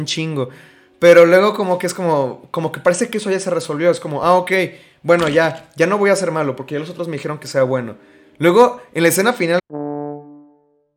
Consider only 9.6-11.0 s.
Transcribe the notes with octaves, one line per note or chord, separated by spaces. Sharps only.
D3